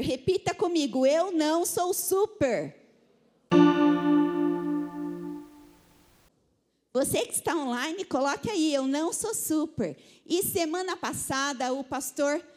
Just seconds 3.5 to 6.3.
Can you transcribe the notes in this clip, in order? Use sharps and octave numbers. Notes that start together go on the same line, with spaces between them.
F3 D4